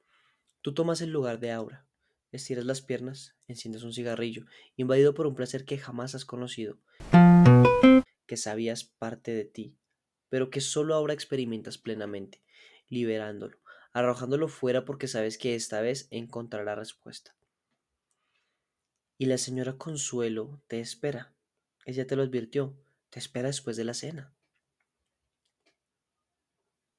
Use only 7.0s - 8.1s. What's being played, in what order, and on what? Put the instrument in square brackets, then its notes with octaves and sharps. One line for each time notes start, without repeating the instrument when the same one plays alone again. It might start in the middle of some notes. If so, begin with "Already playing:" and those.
[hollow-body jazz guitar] F3
B2
B4
C4